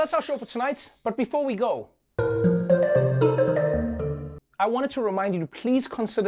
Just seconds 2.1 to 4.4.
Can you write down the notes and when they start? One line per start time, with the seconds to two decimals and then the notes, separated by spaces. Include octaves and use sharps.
2.19 A2 A#4
2.44 F3
2.70 F3 C5
2.83 D5
2.95 C3 C5
3.21 D#4 A4
3.38 C5
3.48 D#3
3.56 D5
3.73 D#2
4.00 D3